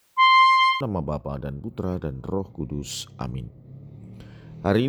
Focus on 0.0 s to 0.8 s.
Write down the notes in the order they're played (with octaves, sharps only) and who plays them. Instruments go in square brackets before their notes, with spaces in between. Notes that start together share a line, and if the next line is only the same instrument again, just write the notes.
[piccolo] C6